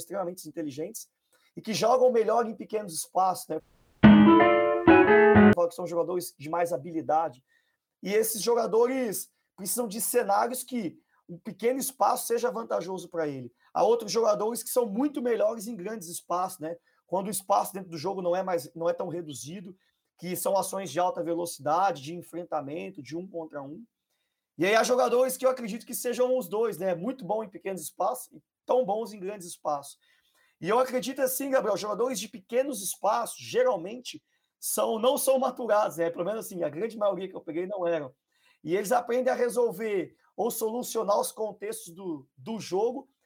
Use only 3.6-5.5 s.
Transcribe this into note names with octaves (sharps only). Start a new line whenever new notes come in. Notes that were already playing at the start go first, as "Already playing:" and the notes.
G#3 D4 D#4
E4 A4
F4 A4 D5 F5
E4 F#4 C#5 G#5
A3 G#4
G#2 F#3 G#3 A3